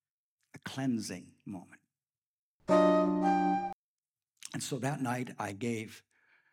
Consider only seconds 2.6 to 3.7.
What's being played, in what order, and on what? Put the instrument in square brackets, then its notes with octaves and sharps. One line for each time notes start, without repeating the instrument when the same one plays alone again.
[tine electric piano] F#3 D4 F4 [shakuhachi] D#5
[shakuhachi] G5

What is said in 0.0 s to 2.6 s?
a cleansing moment.